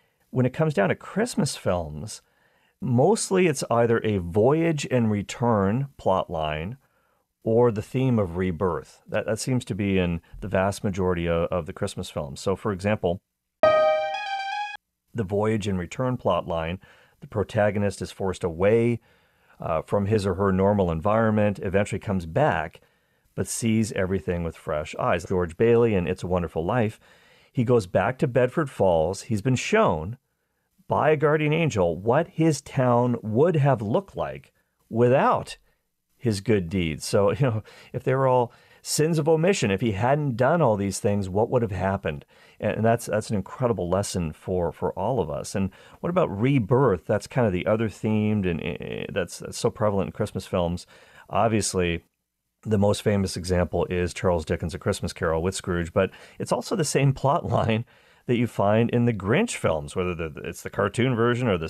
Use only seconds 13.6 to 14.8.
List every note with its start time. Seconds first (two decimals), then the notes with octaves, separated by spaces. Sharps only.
13.63 D#5 G5
14.14 G#5
14.26 G5
14.39 G5
14.52 G#5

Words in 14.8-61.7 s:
the voyage and return plot line, the protagonist is forced away uh, from his or her normal environment, eventually comes back, but sees everything with fresh eyes. George Bailey in It's a Wonderful Life, he goes back to Bedford Falls. He's been shown by a guardian angel what his town would have looked like without his good deeds. So, you know, if they were all sins of omission, if he hadn't done all these things, what would have happened? And that's that's an incredible lesson for for all of us. And what about rebirth? That's kind of the other themed and uh, that's, that's so prevalent in Christmas films. Obviously, the most famous example is Charles Dickens' A Christmas Carol with Scrooge, but it's also the same plot line that you find in the Grinch films, whether the, it's the cartoon version or the